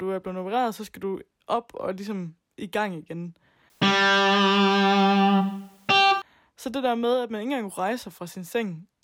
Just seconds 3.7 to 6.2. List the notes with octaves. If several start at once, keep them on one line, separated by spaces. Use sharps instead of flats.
G3
G4